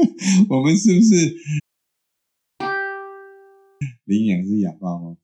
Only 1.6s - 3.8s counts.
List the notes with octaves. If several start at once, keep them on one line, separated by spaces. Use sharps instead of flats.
G4